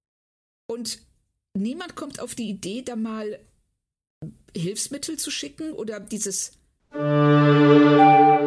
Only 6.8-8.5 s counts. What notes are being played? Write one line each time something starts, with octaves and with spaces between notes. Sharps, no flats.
D3 D4
G5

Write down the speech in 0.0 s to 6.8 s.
und niemand kommt auf die Idee, da mal Hilfsmittel zu schicken oder dieses